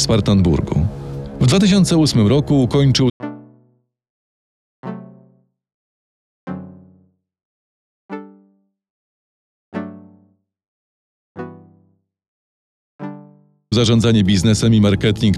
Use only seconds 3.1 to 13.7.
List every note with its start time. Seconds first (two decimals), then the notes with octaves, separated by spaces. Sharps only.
3.20 B2 A3 D4
4.83 C3 F#3 A3
6.47 F#2 D3 F#3 C4
8.10 G3 D4 A4
9.73 G2 F#3 A3 D4
11.36 G2 E3 B3 F#4
12.99 D3 G3 D4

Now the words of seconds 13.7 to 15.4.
zarządzanie biznesem i marketing